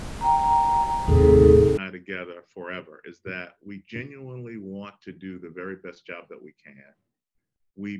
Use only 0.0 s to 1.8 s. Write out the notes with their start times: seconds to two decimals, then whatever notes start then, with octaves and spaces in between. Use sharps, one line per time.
0.21 G5 A#5
1.08 D#2 A2 C3 D#4 G#4 A4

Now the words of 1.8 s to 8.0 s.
i together forever is that we genuinely want to do the very best job that we can. We